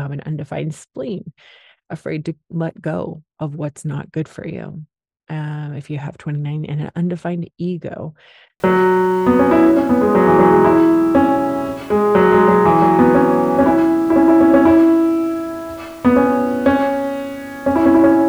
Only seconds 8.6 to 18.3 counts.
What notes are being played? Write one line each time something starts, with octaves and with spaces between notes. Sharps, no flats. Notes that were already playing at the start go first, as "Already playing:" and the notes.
F#3
B3
C#4
E4
C#4
B3
G#3
F#3
E3
F#3
G#3
E4
C#4
G#3
F#3
G#3
F#3
E3
F#3
B3
C#4
C#4
E4
E4
C#4
E4
C#4
C#4
E4
B3
C#4
C#4
C#4
E4
C#4
E4
C#4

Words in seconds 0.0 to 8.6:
have an undefined spleen, afraid to let go of what's not good for you. Um, if you have 29 and an undefined ego,